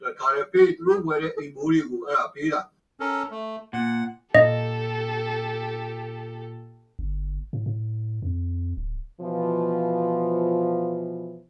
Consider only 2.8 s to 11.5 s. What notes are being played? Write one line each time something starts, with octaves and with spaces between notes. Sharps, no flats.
C#4 A4 A#4
A3
A#2 F#5
A#2 G4 A4 D#5
G1
A2
A2
F2
D1
B2 E3 F3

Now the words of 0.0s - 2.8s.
ဒါရဲပေးသူတို့ဝယ်တဲ့အိမ်မိုးတွေကိုအဲ့ဒါပေးတာ